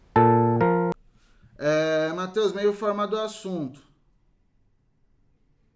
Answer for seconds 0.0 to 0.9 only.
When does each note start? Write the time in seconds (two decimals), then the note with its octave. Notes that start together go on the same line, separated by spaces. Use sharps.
0.16 A#2 A4
0.61 F3 A#4